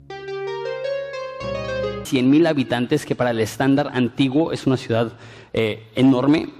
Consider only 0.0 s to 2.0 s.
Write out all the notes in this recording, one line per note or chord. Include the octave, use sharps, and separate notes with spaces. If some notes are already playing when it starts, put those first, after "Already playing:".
Already playing: C#2 C#3
G4
G4
A#4
C5
C#5
C5
C2 A#2 G3 C#5
D#5
C#5
C5
G#4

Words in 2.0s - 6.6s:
100.000 habitantes, que para el estándar antiguo es una ciudad enorme.